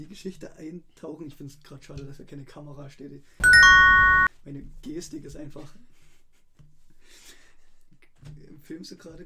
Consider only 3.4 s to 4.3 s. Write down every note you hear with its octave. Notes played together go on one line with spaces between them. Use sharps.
F#6
A#6
C#6